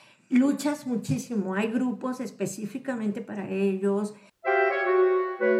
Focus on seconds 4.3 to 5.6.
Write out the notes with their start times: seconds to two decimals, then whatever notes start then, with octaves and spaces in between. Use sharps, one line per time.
4.45 F#4 G4 C5 E5 F5 G5
4.70 C#5
4.86 F#4
5.41 A3 B4 C#5